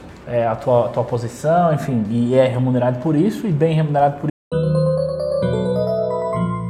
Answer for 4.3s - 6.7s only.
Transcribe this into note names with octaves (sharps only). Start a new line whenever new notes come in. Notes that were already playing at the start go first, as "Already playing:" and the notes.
D#2 D#3 F#3 B4
C5
C5
C5
C#5
C#5
D5
C#5
E2 B2 F#3 B4
A4
B4
D#5
E5
B5
B5
B1 A#2 F3 C6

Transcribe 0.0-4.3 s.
é, a tua, tua posição, enfim, e é remunerado por isso, e bem remunerado por